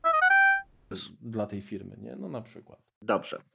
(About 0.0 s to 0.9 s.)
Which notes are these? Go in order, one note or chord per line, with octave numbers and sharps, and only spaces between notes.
E5
D#5
F#5
G5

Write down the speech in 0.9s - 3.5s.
dla tej firmy, nie? No na przykład. Dobrze.